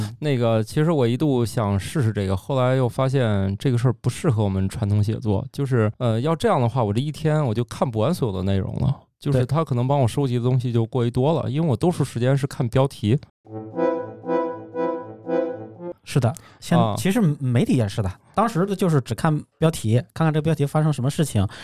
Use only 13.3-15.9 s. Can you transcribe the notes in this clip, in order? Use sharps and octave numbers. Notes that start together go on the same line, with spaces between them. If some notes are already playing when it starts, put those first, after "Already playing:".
A2
F3 C4 E4 B4
A2
F3 C4 E4 B4
A2
F3 C4 E4 B4
A2
F3 C4 E4 B4
A2
F3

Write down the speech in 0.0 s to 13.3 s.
那个其实我一度想试试这个，后来又发现这个事儿不适合我们传统写作，就是呃，要这样的话，我这一天我就看不完所有的内容了。就是他可能帮我收集的东西就过于多了，因为我多数时间是看标题。